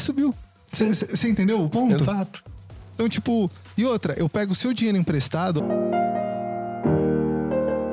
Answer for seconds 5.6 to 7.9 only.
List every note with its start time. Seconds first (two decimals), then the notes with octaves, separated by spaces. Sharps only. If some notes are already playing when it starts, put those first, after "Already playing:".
Already playing: A#1 A#2 G3
5.70 D#5
5.93 F5
6.15 D#5
6.83 D#2 D#3 G3 A#3
7.51 C5
7.68 C5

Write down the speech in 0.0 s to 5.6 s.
subiu. Você entendeu o ponto? Exato. Então, tipo, e outra, eu pego o seu dinheiro emprestado